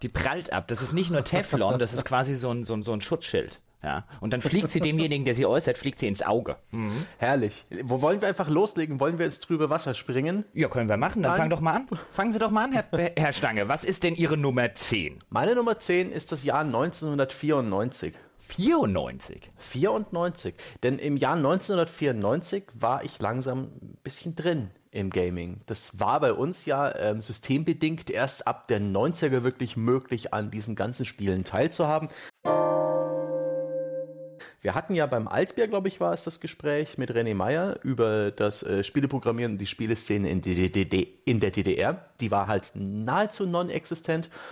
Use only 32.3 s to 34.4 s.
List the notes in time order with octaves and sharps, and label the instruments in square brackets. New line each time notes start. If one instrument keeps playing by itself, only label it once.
[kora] D#3 D4 F4 [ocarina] C5